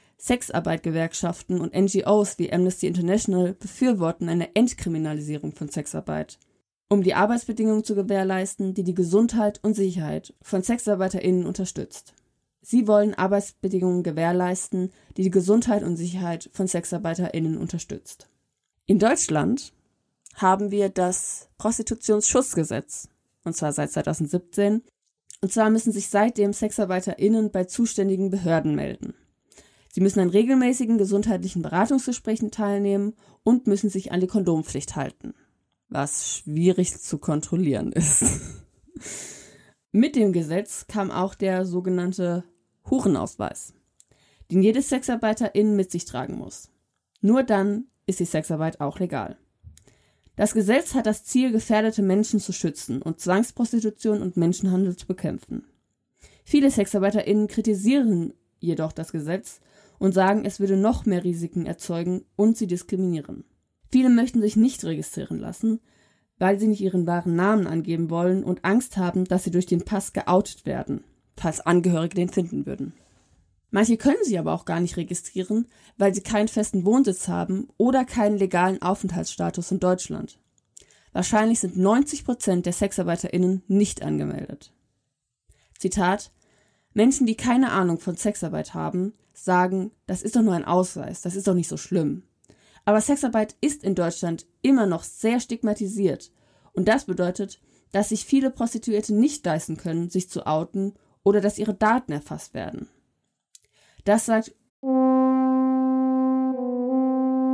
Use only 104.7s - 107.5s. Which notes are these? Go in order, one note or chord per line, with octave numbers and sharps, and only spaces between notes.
C4
B3
C4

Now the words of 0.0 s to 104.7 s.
Sexarbeitgewerkschaften und NGOs wie Amnesty International befürworten eine Entkriminalisierung von Sexarbeit um die Arbeitsbedingungen zu gewährleisten, die die Gesundheit und Sicherheit von SexarbeiterInnen unterstützt. Sie wollen Arbeitsbedingungen gewährleisten, die die Gesundheit und Sicherheit von SexarbeiterInnen unterstützt. In Deutschland haben wir das Prostitutionsschutzgesetz, und zwar seit 2017. Und zwar müssen sich seitdem SexarbeiterInnen bei zuständigen Behörden melden. Sie müssen an regelmäßigen gesundheitlichen Beratungsgesprächen teilnehmen und müssen sich an die Kondompflicht halten was schwierig zu kontrollieren ist. Mit dem Gesetz kam auch der sogenannte Hurenausweis, den jede Sexarbeiterin mit sich tragen muss. Nur dann ist die Sexarbeit auch legal. Das Gesetz hat das Ziel, gefährdete Menschen zu schützen und Zwangsprostitution und Menschenhandel zu bekämpfen. Viele SexarbeiterInnen kritisieren jedoch das Gesetz und sagen, es würde noch mehr Risiken erzeugen und sie diskriminieren. Viele möchten sich nicht registrieren lassen, weil sie nicht ihren wahren Namen angeben wollen und Angst haben, dass sie durch den Pass geoutet werden, falls Angehörige den finden würden. Manche können sich aber auch gar nicht registrieren, weil sie keinen festen Wohnsitz haben oder keinen legalen Aufenthaltsstatus in Deutschland. Wahrscheinlich sind 90 Prozent der SexarbeiterInnen nicht angemeldet. Zitat Menschen, die keine Ahnung von Sexarbeit haben, sagen, das ist doch nur ein Ausweis, das ist doch nicht so schlimm. Aber Sexarbeit ist in Deutschland immer noch sehr stigmatisiert. Und das bedeutet, dass sich viele Prostituierte nicht leisten können, sich zu outen oder dass ihre Daten erfasst werden. Das sagt